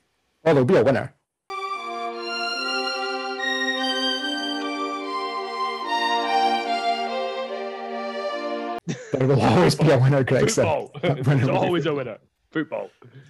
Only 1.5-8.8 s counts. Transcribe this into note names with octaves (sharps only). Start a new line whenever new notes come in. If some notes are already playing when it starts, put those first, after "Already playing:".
Already playing: G4 D6
A#3 F4
F6
C4 G4
C4 G4 A#6
G6
A#3 D4 G4 G6
D6
A#3 G4 C6
C6
A#3 D4 F4 A#5
G5
A#3 G4 F5
C5
A#3 G4 D5
D5
A#3 D4 F4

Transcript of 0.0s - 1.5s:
Oh, there'll be a winner.